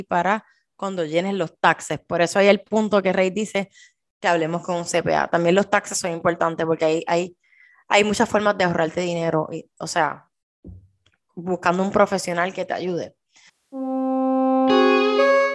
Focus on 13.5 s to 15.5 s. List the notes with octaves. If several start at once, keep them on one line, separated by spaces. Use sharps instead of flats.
C4
F#4 G#4
C#5